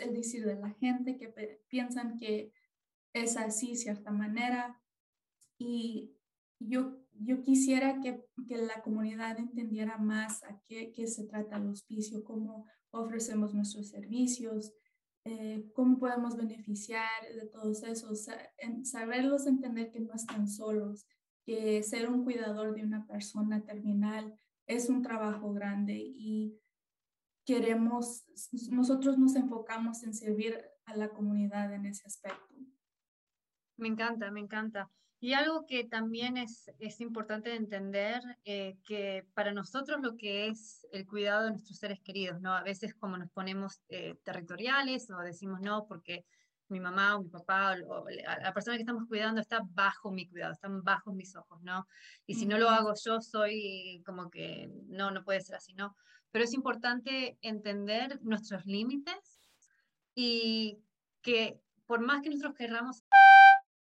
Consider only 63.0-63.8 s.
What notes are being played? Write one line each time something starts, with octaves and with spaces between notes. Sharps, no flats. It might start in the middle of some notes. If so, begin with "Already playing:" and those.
G5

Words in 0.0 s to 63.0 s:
el decir de la gente que piensan que es así, cierta manera. Y yo, yo quisiera que, que la comunidad entendiera más a qué, qué, se trata el hospicio, cómo ofrecemos nuestros servicios, eh, cómo podemos beneficiar de todos esos, saberlos entender que no están solos, que ser un cuidador de una persona terminal es un trabajo grande y queremos, nosotros nos enfocamos en servir a la comunidad en ese aspecto. Me encanta, me encanta. Y algo que también es, es importante entender, eh, que para nosotros lo que es el cuidado de nuestros seres queridos, ¿no? A veces como nos ponemos eh, territoriales o decimos no porque mi mamá o mi papá o, la persona que estamos cuidando está bajo mi cuidado, están bajo mis ojos, ¿no? Y si no lo hago yo, soy como que no, no puede ser así, ¿no? Pero es importante entender nuestros límites y que por más que nosotros querramos